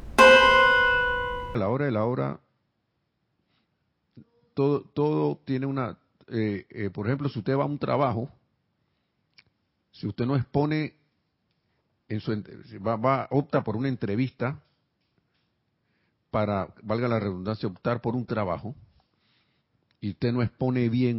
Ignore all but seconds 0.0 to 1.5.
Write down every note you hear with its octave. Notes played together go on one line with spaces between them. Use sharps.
B4 C5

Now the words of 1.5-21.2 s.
la hora de la hora, todo, todo tiene una, eh, eh, por ejemplo, si usted va a un trabajo, si usted no expone, en su, va, va, opta por una entrevista para, valga la redundancia, optar por un trabajo, y usted no expone bien,